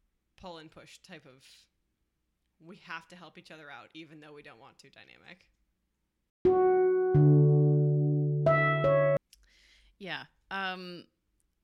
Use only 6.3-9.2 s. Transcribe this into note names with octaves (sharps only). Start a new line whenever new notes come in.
F#4
D3
E5
C#5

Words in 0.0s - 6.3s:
pull and push type of. We have to help each other out, even though we don't want to. Dynamic.